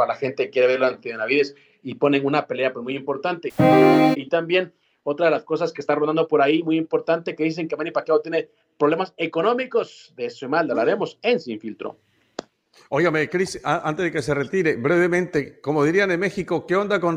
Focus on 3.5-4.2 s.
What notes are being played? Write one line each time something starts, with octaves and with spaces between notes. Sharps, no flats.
D#3 C4 D#4
G4
F4
D#4